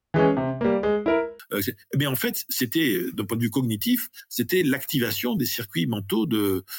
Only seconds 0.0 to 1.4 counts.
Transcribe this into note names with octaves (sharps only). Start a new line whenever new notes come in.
E3 G#3 C#4
C3
G3 A#3
G#3
E4 A#4